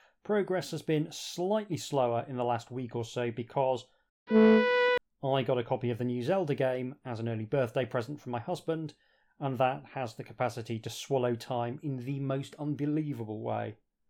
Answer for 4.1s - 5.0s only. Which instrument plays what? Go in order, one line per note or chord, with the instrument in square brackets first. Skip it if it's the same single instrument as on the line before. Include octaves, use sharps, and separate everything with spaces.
[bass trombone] A3 [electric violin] B4